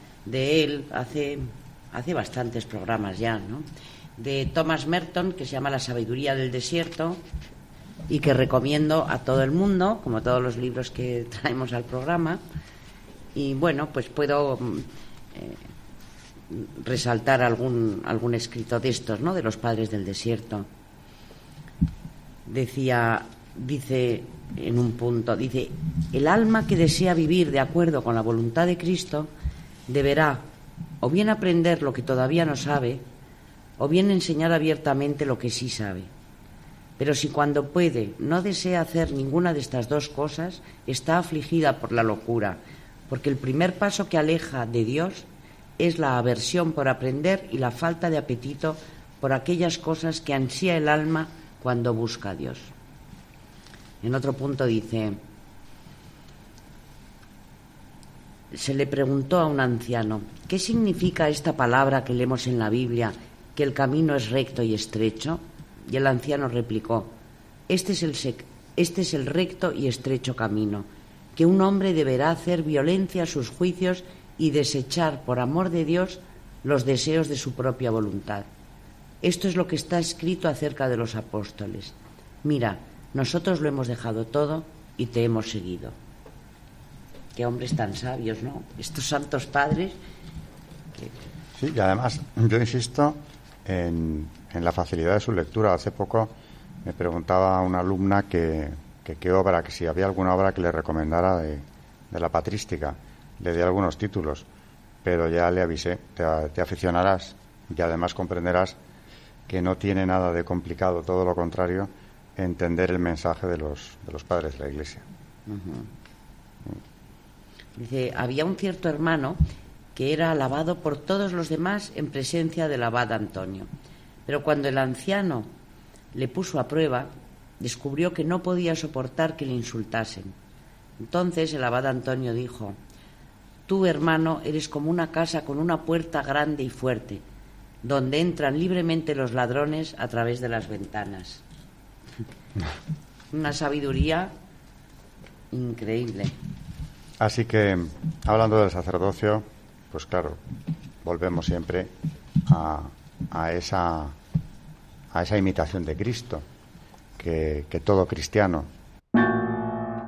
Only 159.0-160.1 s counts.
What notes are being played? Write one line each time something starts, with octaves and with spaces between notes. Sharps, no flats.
A1 A#2 F#4 G6 A6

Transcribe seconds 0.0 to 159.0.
de él hace hace bastantes programas ya, ¿no? de Thomas Merton, que se llama La sabiduría del desierto, y que recomiendo a todo el mundo, como todos los libros que traemos al programa. Y bueno, pues puedo mm, eh, resaltar algún, algún escrito de estos, ¿no? De los padres del desierto. Decía, dice en un punto, dice, el alma que desea vivir de acuerdo con la voluntad de Cristo deberá o bien aprender lo que todavía no sabe, o bien enseñar abiertamente lo que sí sabe. Pero si cuando puede no desea hacer ninguna de estas dos cosas, está afligida por la locura, porque el primer paso que aleja de Dios es la aversión por aprender y la falta de apetito por aquellas cosas que ansía el alma cuando busca a Dios. En otro punto dice, se le preguntó a un anciano, ¿qué significa esta palabra que leemos en la Biblia, que el camino es recto y estrecho? Y el anciano replicó, este es el, este es el recto y estrecho camino, que un hombre deberá hacer violencia a sus juicios y desechar, por amor de Dios, los deseos de su propia voluntad. Esto es lo que está escrito acerca de los apóstoles. Mira, nosotros lo hemos dejado todo y te hemos seguido qué hombres tan sabios, ¿no? Estos santos padres. Sí, y además yo insisto en, la facilidad de su lectura. Hace poco me preguntaba una alumna que, qué obra, que si había alguna obra que le recomendara de, la patrística. Le di algunos títulos, pero ya le avisé, te, aficionarás y además comprenderás que no tiene nada de complicado, todo lo contrario, entender el mensaje de los, de los padres de la Iglesia. Dice, había un cierto hermano que era alabado por todos los demás en presencia del abad Antonio. Pero cuando el anciano le puso a prueba, descubrió que no podía soportar que le insultasen. Entonces el abad Antonio dijo, Tú, hermano, eres como una casa con una puerta grande y fuerte, donde entran libremente los ladrones a través de las ventanas. una sabiduría increíble. Así que, hablando del sacerdocio, pues claro, volvemos siempre a, esa, a esa imitación de Cristo que, todo cristiano